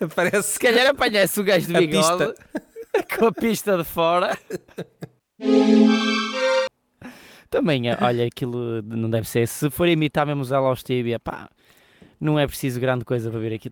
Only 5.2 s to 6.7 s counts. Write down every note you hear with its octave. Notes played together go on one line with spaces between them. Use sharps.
A3 C4 G#4
C#6 D6 E6 G6
C5 A#5 D6 F6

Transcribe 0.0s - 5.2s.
aparece Se calhar apanhasse o gajo de bigode com a pista de fora.